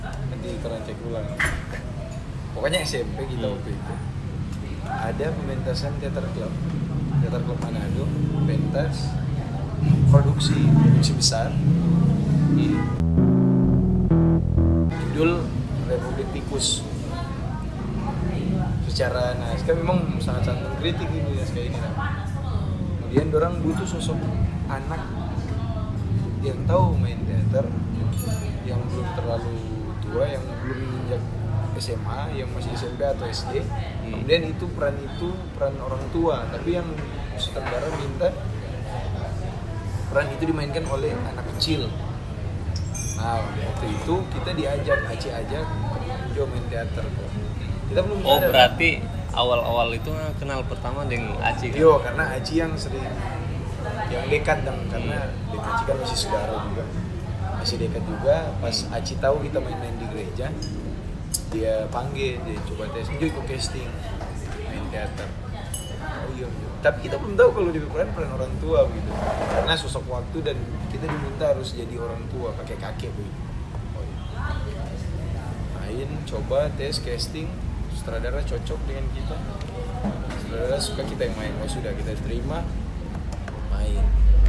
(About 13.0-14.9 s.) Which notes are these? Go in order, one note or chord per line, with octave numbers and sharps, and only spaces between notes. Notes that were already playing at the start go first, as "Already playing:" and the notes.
Already playing: E2
C3 F#3
E1
E1 E3
E2 E3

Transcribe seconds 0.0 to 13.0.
nanti kita cek ulang pokoknya SMP kita Hmm. waktu itu ada pementasan teater klub teater klub Manado pentas produksi produksi besar Hmm.